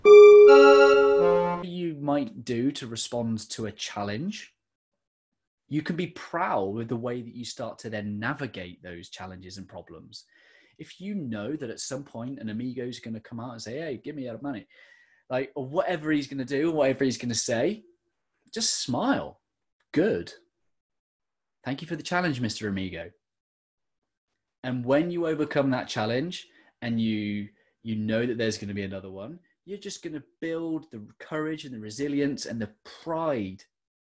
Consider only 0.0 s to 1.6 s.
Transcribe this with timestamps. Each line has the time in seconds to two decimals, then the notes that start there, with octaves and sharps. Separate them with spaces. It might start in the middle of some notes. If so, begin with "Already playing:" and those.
0.05 G#4 D6
0.48 C#4 E6 F6
1.19 F3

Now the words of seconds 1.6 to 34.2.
you might do to respond to a challenge, you can be proud with the way that you start to then navigate those challenges and problems. If you know that at some point an amigo is going to come out and say, hey, give me your money, like or whatever he's going to do, whatever he's going to say, just smile. Good. Thank you for the challenge, Mr. Amigo. And when you overcome that challenge and you you know that there's going to be another one, you're just going to build the courage and the resilience and the pride